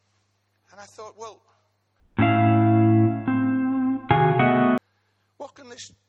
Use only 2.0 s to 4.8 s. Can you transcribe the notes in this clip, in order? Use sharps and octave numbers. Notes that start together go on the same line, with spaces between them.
A2 C#4 E4 F5
C4
C3 D#3 F#4 G#4 F5 G#5
A3 B3 F#4 D#5 E5 F#5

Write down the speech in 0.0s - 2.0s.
And I thought, well,